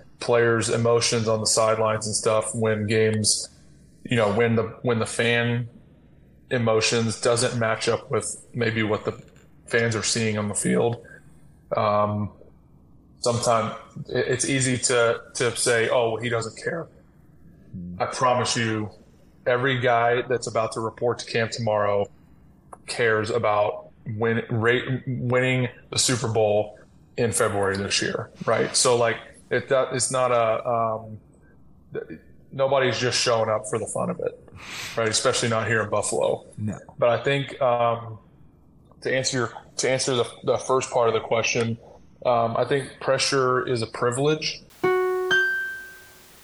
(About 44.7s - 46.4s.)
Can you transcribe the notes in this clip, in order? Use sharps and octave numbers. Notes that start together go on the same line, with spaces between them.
F#4
G6